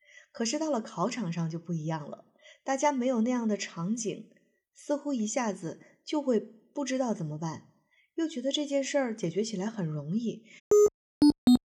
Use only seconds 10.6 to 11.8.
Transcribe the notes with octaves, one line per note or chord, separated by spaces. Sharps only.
G#4
D4
B3